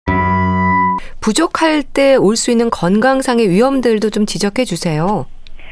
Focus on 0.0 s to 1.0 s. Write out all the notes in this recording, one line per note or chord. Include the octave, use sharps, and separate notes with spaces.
F#2 B5